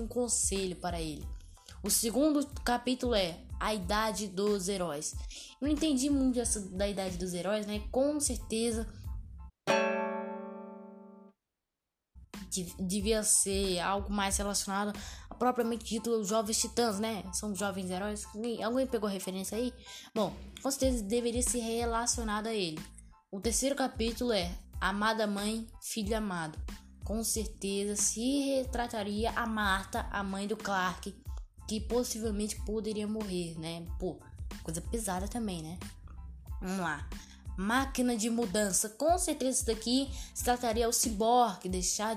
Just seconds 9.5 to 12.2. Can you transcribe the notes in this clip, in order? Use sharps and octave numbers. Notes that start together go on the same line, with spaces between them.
G3 A3 C#5 A5